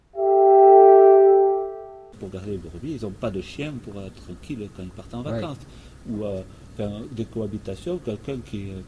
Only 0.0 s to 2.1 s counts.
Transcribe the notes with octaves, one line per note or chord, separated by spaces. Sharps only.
G4 A4 E5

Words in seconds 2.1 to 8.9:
pour garder les brebis. Ils n'ont pas de chien pour être tranquille quand ils partent en vacances. Ou euh, des cohabitations, quelqu'un qui,